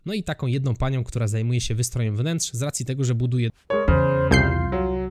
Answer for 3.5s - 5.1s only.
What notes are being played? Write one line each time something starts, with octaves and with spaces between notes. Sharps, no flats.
G#3 A#4 C#5
E2 C#3 C5
C2 F4 G6 C7
F#3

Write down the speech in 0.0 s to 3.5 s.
No i taką jedną panią, która zajmuje się wystrojem wnętrz, z racji tego, że buduje